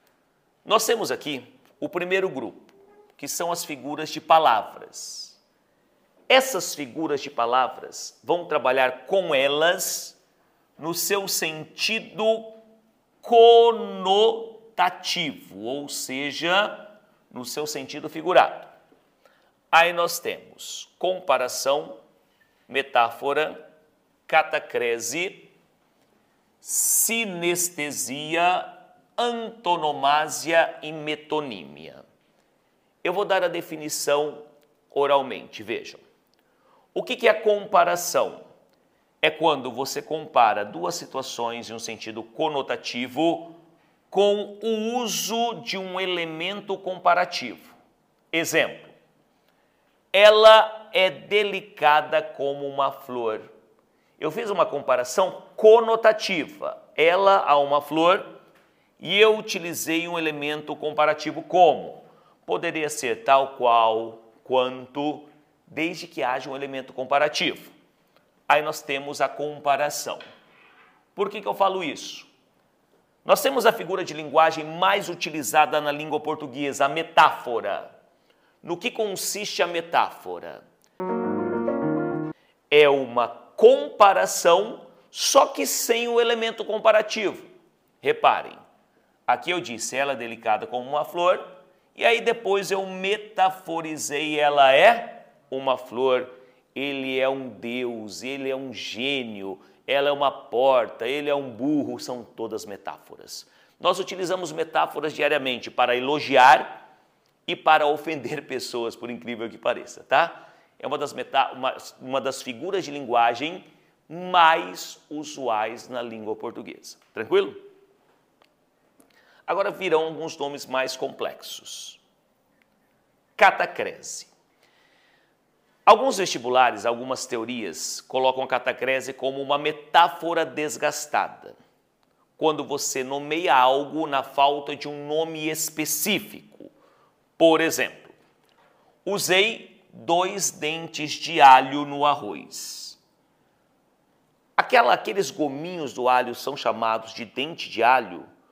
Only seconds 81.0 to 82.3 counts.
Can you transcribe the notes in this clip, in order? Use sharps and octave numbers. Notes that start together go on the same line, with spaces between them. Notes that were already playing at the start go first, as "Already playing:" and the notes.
Already playing: F#3
A#3
G#2
F4
A#3
C#4
D#3
F4
D#3